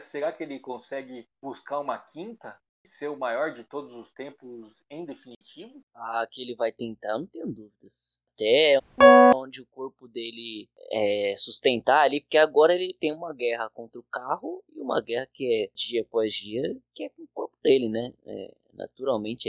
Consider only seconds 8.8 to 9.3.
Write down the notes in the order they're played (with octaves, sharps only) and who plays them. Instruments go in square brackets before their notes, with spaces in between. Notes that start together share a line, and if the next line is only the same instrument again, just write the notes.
[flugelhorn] B3 [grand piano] C#5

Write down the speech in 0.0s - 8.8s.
Será que ele consegue buscar uma quinta? Ser o maior de todos os tempos em definitivo? Ah, que ele vai tentar, não tenho dúvidas até